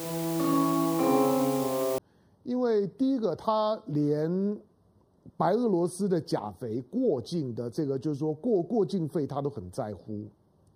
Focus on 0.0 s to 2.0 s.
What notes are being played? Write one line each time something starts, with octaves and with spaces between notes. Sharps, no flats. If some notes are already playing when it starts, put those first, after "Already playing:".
Already playing: E3
C#4
C#3 C4
C#3
C3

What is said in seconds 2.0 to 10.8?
因为第一个，他连白俄罗斯的钾肥过境的这个，就是说过过境费，他都很在乎。